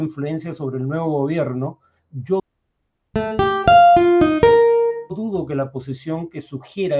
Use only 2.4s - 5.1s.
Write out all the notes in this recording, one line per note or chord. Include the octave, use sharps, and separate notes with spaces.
A3
G4
F5
F4
D#4
A#4